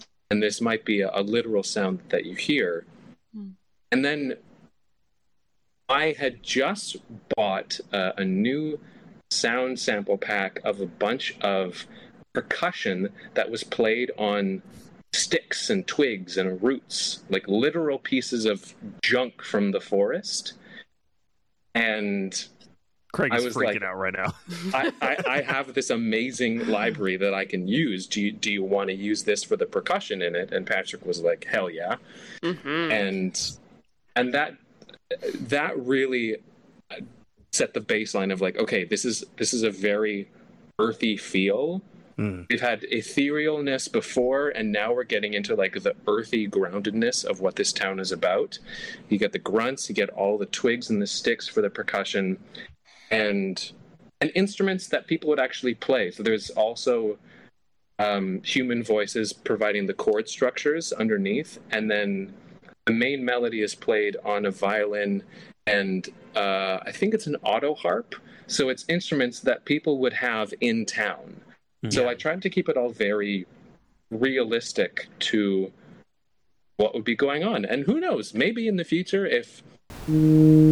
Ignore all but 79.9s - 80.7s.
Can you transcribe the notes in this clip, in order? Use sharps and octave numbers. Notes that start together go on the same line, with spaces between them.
D#3